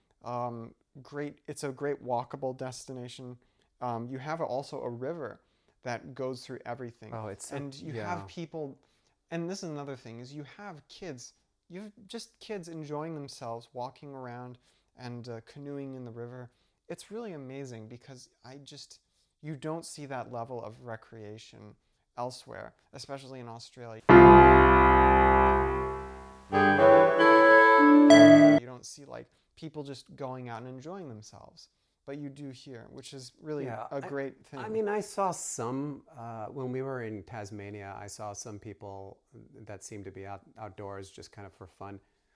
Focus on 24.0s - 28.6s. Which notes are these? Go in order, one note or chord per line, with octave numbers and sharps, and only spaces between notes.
C2 F4
G2 D3 G#4 G5
E3 C#5
E4 A4
D4
A2 D#3 E5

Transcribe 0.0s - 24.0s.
Um, great, it's a great walkable destination um, you have also a river that goes through everything. Oh, it's so, and you yeah. have people, and this is another thing: is you have kids, you have just kids enjoying themselves, walking around and uh, canoeing in the river. It's really amazing because I just you don't see that level of recreation elsewhere, especially in Australia.